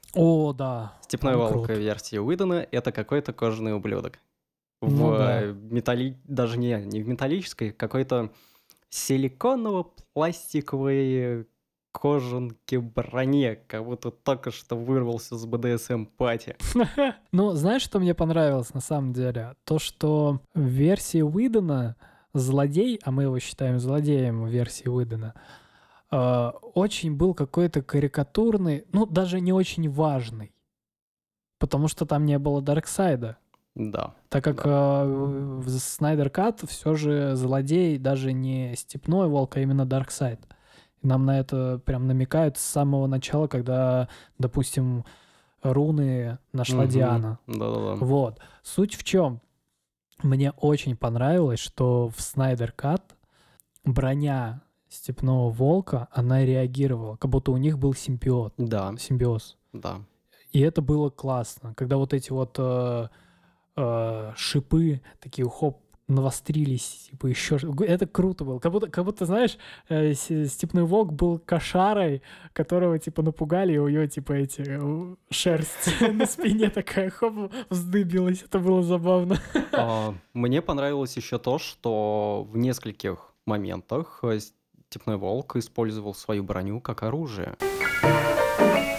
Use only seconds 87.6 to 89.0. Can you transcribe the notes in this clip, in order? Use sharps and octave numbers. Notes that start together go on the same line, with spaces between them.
G4
F6 G#6 B6 C#7
A#2 D3 D4 E4 A#4
A#4 C5 D5
F3 G3 G#3 A#3 D4 A#4
C#4 E5 C#7 F7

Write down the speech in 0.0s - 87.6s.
О, да. Степной Волк версии Уидона— это какой-то кожаный ублюдок. Ну, в да. металли... Даже не, не в металлической, какой-то силиконово-пластиковой кожанке броне, как будто только что вырвался с БДСМ party. Ну, знаешь, что мне понравилось на самом деле? То, что в версии Уидона злодей, а мы его считаем злодеем в версии Уидона, э, очень был какой-то карикатурный, ну, даже не очень важный. Потому что там не было Дарксайда. Да. Так как Да. э, в Snyder Cut все же злодей даже не степной волк, а именно Дарксайд. И нам на это прям намекают с самого начала, когда, допустим, руны нашла Мгм. Диана. Да-да-да. Вот. Суть в чем? Мне очень понравилось, что в Снайдер Кат броня степного волка, она реагировала, как будто у них был симбиот, Да, симбиоз. да. И это было классно, когда вот эти вот э, э, шипы такие хоп навострились, типа еще это круто было, как будто, как будто знаешь, э, степной волк был кошарой, которого типа напугали, и у него типа эти э, шерсть на спине такая хоп вздыбилась, это было забавно. А, Мне понравилось еще то, что в нескольких моментах э, Степной Волк использовал свою броню как оружие.